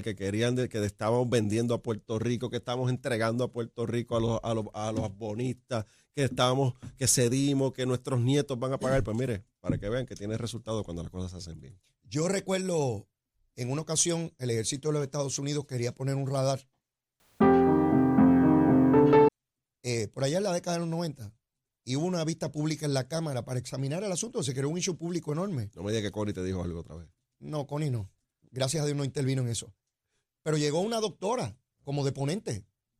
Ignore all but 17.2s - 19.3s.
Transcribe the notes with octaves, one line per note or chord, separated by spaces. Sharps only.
F2 G4
D#3
C3
F2
D#3
C3
D3 A4
A4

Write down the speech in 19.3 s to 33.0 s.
eh, por allá en la década de los 90 y hubo una vista pública en la Cámara para examinar el asunto. Se creó un issue público enorme. No me diga que Connie te dijo algo otra vez. No, Connie no. Gracias a Dios no intervino en eso. Pero llegó una doctora como deponente